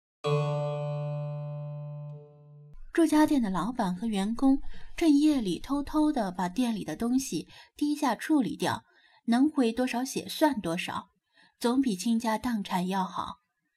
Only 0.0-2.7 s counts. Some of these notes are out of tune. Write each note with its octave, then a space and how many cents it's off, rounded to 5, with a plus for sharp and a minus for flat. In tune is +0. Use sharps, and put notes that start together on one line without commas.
D3 +0 C#6 +0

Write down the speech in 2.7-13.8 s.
这家店的老板和员工趁夜里偷偷的把店里的东西低价处理掉，能回多少血算多少，总比倾家荡产要好。